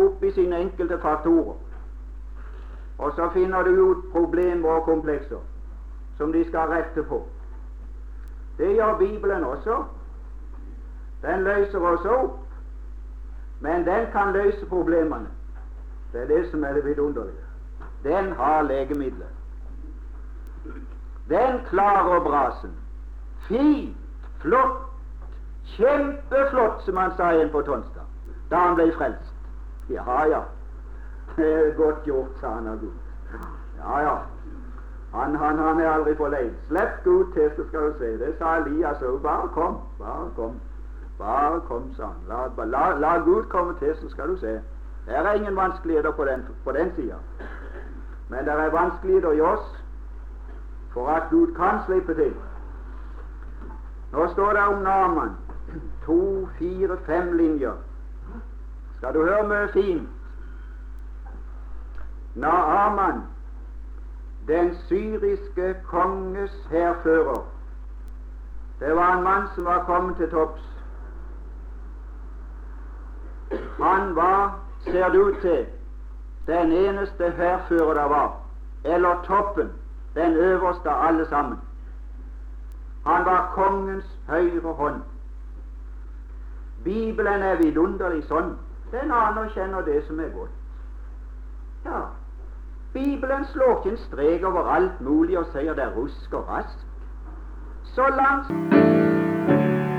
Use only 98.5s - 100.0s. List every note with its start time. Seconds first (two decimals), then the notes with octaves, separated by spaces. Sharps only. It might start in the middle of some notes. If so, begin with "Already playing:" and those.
Already playing: G2 E3 D4
98.72 G2 E3 A3 D4
99.47 D2 D3 F#3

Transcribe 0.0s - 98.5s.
opp i sine enkelte faktorer. Og så finner du ut problemer og komplekser som de skal rette på. Det gjør Bibelen også. Den løser oss opp, men den kan løse problemene. Det er det som er det vidunderlige. Den har legemidler. Den klarer brasen. Fint, flott, kjempeflott, som han sa igjen på Tonstad da han ble frelst. Ja, ja, det er godt gjort, sa han av Gud. Ja, ja. Han, han, han er aldri for lei. Slipp Gud til, så skal du se. Det sa Elias òg. Bare kom, bare kom. Bare kom, sa han. La, la, la, Gud komme til, så skal du se. Det er ingen vanskeligheter på den, på den sida. Men det er vanskeligheter i oss for at Gud kan slippe til. Nå står det om Naman. To, fire, fem linjer. Skal du høre mye fint? Naaman, den syriske konges hærfører, det var en mann som var kommet til topps. Han var, ser det ut til, den eneste hærfører der var, eller toppen, den øverste av alle sammen. Han var kongens høyre hånd. Bibelen er vidunderlig sånn. Den anerkjenner det som er godt. Ja, Bibelen slår ikke en strek over alt mulig og sier det er rusk og rask. Så langt